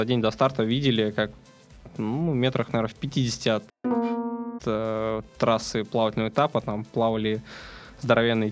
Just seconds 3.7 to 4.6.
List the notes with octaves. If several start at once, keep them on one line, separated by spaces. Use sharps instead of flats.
B3
A#3